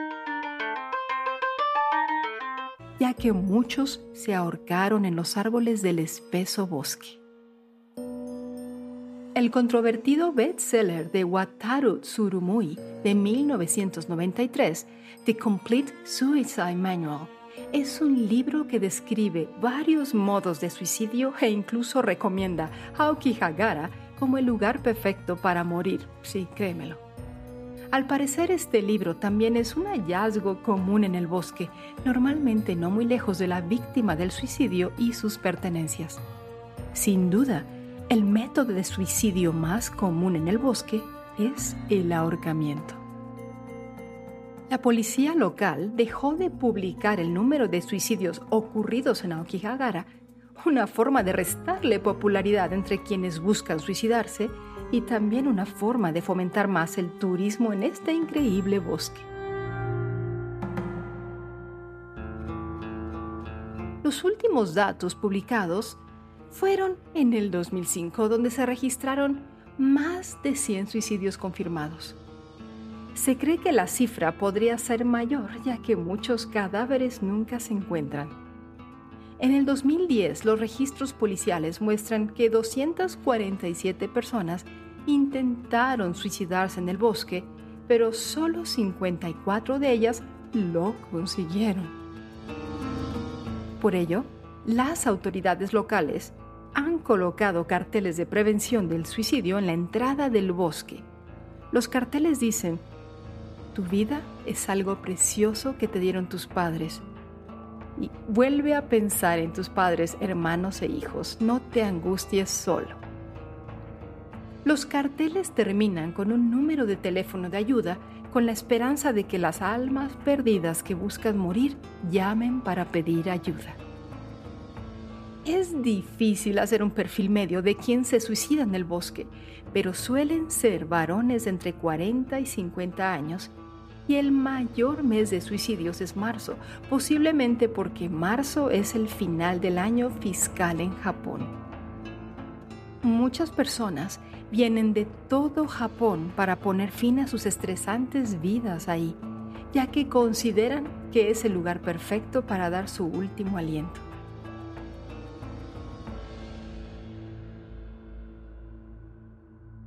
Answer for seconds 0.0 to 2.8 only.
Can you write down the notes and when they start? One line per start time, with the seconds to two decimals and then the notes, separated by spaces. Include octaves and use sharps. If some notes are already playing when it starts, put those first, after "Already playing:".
Already playing: D#4
0.11 A#4
0.26 D4
0.43 D4
0.60 A3
0.76 C4
0.92 C5
1.09 C4
1.26 C5
1.42 C5
1.59 D5
1.75 A5
1.92 D#4
2.08 D#4
2.23 A3
2.40 C4
2.57 C5